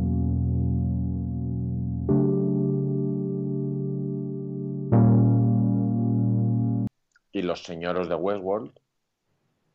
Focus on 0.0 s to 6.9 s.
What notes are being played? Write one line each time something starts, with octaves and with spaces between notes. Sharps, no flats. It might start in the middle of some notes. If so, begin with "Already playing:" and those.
Already playing: E2 B2 F#3 A#3 C#4
C#3 F#3 A3 D4 G4
A#2 G3 A#3 C#4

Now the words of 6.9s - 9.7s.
y, los señoros de Westworld,